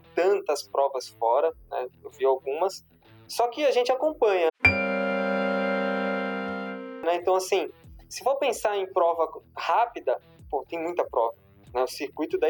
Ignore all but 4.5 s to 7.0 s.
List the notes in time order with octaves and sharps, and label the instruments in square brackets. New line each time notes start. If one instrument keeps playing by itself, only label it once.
[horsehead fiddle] G3 F5 [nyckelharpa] C4 A#4 [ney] C#5 [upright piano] D7